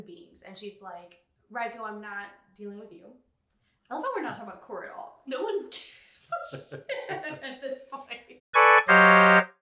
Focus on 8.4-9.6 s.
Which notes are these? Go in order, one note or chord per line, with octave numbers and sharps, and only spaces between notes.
A4 B4 D5 G#5 C#6
F#3 G4 C5 C#5 D#5 F5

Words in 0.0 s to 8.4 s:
beings, and she's like Raiko, I'm not dealing with you. I love how we're not talking about Korra at all. No one gives a shit at this point.